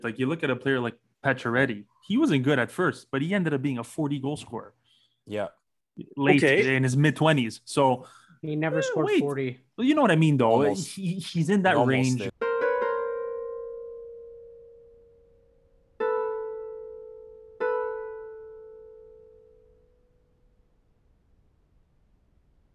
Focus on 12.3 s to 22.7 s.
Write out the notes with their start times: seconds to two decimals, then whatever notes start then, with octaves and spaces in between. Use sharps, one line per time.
12.41 A#4 C5
12.61 B4 C#5
12.81 A#4 C5
16.00 A4 B4
17.60 A4 B4